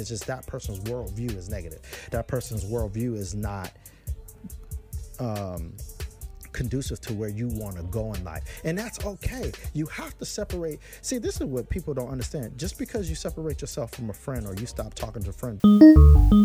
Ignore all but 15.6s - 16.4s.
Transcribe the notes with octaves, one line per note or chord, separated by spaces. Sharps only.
G#3
D#4
D2
G1
G#3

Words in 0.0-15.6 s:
It's just that person's worldview is negative. That person's worldview is not. Um, conducive to where you want to go in life. And that's okay. You have to separate. See, this is what people don't understand. Just because you separate yourself from a friend or you stop talking to a friend